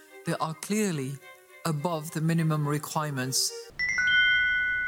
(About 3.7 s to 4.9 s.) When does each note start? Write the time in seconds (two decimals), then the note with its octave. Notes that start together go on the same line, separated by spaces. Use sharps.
3.79 B6
3.89 C7
3.98 F#6
4.07 G7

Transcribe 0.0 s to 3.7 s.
they are clearly above the minimum requirements